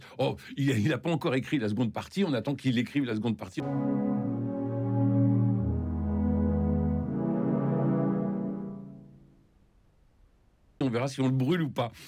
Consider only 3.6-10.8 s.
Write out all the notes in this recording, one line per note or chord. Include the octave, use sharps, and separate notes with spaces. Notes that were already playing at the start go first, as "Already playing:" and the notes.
Already playing: C#3 G#3 B3
A#2 G3 C#4
E2 D#3 G#3 B3
C#3 E3 G3 A#3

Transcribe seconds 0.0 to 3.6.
Oh, il n'a pas encore écrit la seconde partie. On attend qu'il écrive la seconde partie.